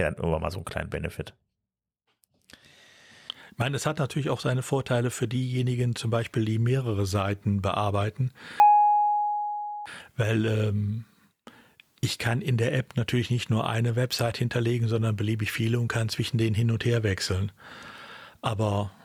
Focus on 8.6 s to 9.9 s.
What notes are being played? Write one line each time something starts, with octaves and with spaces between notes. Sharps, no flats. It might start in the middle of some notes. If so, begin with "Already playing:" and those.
Already playing: G#5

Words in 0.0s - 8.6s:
dann irgendwann mal so einen kleinen Benefit. Ich meine, es hat natürlich auch seine Vorteile für diejenigen, zum Beispiel, die mehrere Seiten bearbeiten,